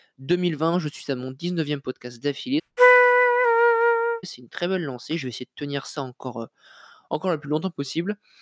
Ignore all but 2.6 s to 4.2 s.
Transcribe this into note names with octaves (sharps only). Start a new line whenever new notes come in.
B4
A#4